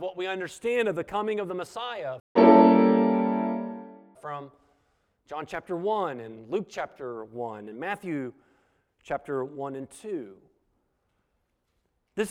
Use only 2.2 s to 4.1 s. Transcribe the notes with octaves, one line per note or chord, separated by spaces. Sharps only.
G3 A#3 C#4 E4 G4 A4